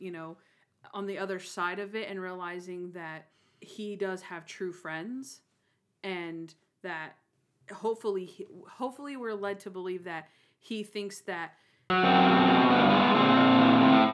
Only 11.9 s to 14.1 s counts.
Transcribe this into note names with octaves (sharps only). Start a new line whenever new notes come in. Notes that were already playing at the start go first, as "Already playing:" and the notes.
Already playing: F#3
F#2 C4
B2
B2
G2 B3
A#3
G#3 B3
A#2 C4
A#2
E3
A2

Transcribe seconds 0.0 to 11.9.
you know, on the other side of it and realizing that he does have true friends and that hopefully hopefully we're led to believe that he thinks that